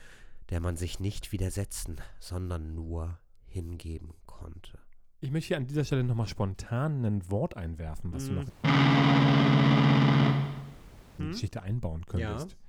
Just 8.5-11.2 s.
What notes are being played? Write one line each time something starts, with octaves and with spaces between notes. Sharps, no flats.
D#2 C#3